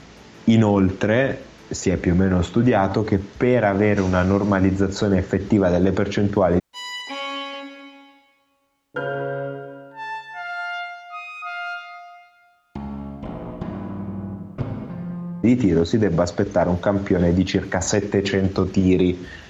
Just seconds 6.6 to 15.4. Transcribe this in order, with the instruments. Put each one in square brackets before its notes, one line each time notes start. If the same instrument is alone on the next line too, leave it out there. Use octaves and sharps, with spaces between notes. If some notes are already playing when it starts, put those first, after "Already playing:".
[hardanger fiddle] B5
C#4
[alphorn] C#3 [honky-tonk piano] B4 F6 G6
[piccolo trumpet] A5
F5
D#6
F5
[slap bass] C#2
E1 A#1
A#1 G2 E3 F#3
G#2 C3 E3 G3
F3